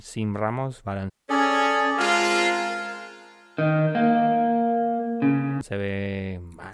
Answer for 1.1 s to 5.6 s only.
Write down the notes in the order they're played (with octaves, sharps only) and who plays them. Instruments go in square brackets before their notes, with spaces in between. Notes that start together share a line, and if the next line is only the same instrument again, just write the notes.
[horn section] C#4 [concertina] G#4 A4 D5
[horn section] G#3 C4 F4 [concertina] A#4 A5
[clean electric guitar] D#3
A#3
C#3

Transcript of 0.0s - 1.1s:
sin Ramos, Barán